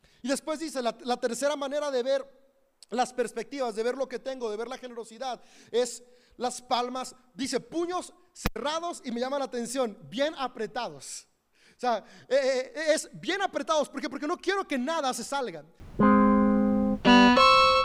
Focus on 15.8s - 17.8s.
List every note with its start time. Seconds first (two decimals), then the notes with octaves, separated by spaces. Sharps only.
16.00 G#3 C4
17.05 G3 B3
17.37 C5 C#6 E6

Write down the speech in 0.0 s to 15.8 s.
Y después dice, la, la tercera manera de ver las perspectivas, de ver lo que tengo, de ver la generosidad, es las palmas, dice puños cerrados y me llama la atención, bien apretados. O sea, eh, eh, es bien apretados, ¿por Porque no quiero que nada se salga.